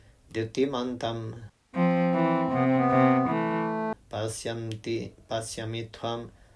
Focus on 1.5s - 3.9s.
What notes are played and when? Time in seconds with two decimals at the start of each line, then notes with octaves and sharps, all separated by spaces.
1.75 F3 C4
2.14 E3
2.51 C3 B3
2.64 C4
2.77 B3
2.90 C3
3.28 E3 A3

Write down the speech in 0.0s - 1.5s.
Dutimantam